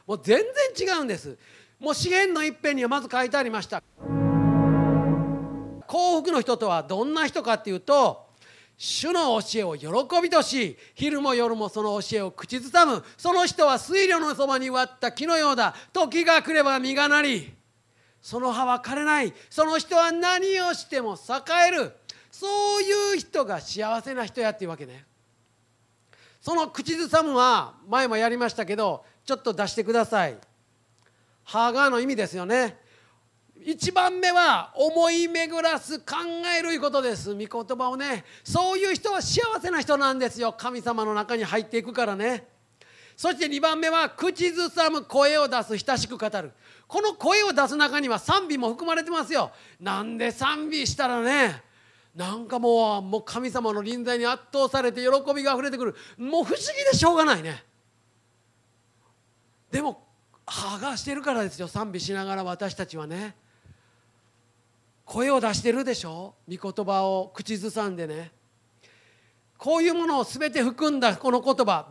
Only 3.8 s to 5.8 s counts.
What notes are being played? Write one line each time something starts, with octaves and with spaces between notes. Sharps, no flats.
G#1 A2 D#3 E3 C#4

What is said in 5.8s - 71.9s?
幸福の人とはどんな人かっていうと主の教えを喜びとし昼も夜もその教えを口ずさむ。その人は水路のそばに割った木のようだ。時が来れば実がなりその葉は枯れない。その人は何をしても栄える。そういう人が幸せな人やっていうわけね。その口ずさむは前もやりましたけどちょっと出してください。ハガの意味ですよね。一番目は思い巡らす考えるいうことです。御言葉をね。そういう人は幸せな人なんですよ。神様の中に入っていくからね。そして2番目は口ずさむ声を出す親しく語る。この声を出す中には賛美も含まれてますよ。なんで賛美したらねなんかもうもう神様の臨在に圧倒されて喜びがあふれてくる。もう不思議でしょうがないね。でも剥がしてるからですよ賛美しながら私たちはね。声を出してるでしょ御言葉を口ずさんでね。こういうものを全て含んだこの言葉。